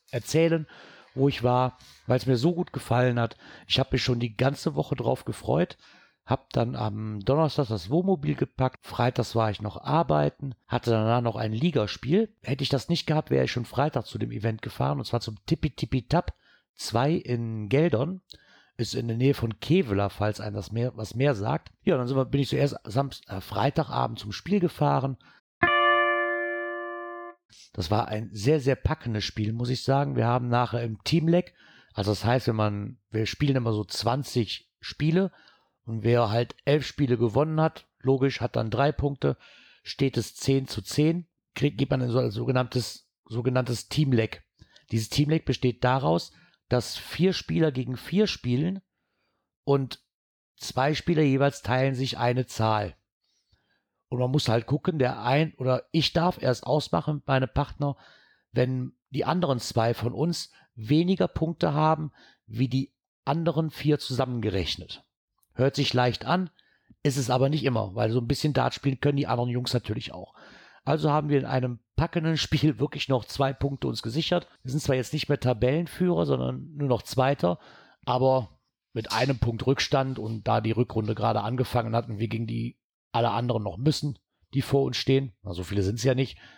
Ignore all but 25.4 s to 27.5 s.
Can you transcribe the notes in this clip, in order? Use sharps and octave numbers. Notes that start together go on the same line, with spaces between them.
F4 D5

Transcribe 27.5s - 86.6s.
Das war ein sehr, sehr packendes Spiel, muss ich sagen. Wir haben nachher im Teamleg, also das heißt, wenn man, wir spielen immer so 20 Spiele und wer halt elf Spiele gewonnen hat, logisch, hat dann drei Punkte, steht es 10 zu 10, kriegt, gibt man ein sogenanntes, sogenanntes Teamleg. Dieses Teamleg besteht daraus, dass vier Spieler gegen vier spielen und zwei Spieler jeweils teilen sich eine Zahl. Und man muss halt gucken, der ein oder ich darf erst ausmachen, meine Partner, wenn die anderen zwei von uns weniger Punkte haben, wie die anderen vier zusammengerechnet. Hört sich leicht an, ist es aber nicht immer, weil so ein bisschen Dart spielen können die anderen Jungs natürlich auch. Also haben wir in einem packenden Spiel wirklich noch zwei Punkte uns gesichert. Wir sind zwar jetzt nicht mehr Tabellenführer, sondern nur noch Zweiter, aber mit einem Punkt Rückstand und da die Rückrunde gerade angefangen hat und wir gegen die alle anderen noch müssen, die vor uns stehen, so viele sind es ja nicht,